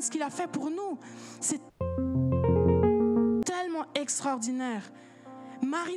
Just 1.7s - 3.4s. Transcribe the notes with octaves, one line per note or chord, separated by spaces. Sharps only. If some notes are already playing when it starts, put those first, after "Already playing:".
F2 C5
C4
C3
F2 C5
F2 A#4
G#4
F2 A#4
A#3 G#4
A#3
A#3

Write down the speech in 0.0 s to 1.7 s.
ce qu'il a fait pour nous. C'est